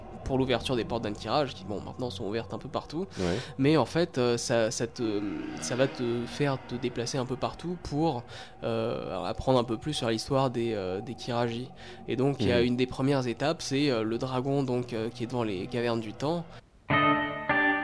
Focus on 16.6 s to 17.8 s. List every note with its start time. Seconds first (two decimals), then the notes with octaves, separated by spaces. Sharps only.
16.90 D3 A3 D4 A4 D#5
17.49 D4 G4 D5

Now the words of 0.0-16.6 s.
pour l'ouverture des portes d'Ankirage, qui bon maintenant sont ouvertes un peu partout, Ouais. mais en fait ça, ça, te, ça va te faire te déplacer un peu partout pour apprendre un peu plus sur l'histoire des, des Kiraji. Et donc il y a Mhm. une des premières étapes, c'est euh, le dragon donc euh, qui est devant les cavernes du temps,